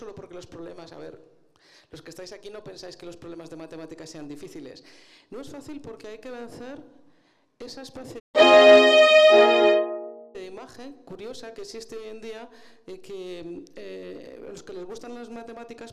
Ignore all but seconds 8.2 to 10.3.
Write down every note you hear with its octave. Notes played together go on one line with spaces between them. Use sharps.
C4 F4 G#4 D#5
A#3 F4 G#4